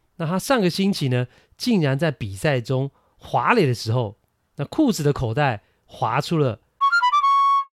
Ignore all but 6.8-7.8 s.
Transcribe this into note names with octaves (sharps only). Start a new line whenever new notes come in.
C#6
F6
B5
D6
C#6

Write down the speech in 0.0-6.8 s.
那他上个星期呢，竟然在比赛中滑垒的时候，那裤子的口袋滑出了